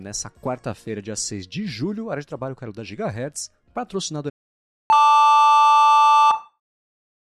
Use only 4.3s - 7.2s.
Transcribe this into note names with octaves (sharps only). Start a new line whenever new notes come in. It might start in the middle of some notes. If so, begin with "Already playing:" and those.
A5 D6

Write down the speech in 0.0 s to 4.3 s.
nessa quarta-feira, dia 6 de julho. Área de Trabalho, quero da Gigahertz, patrocinado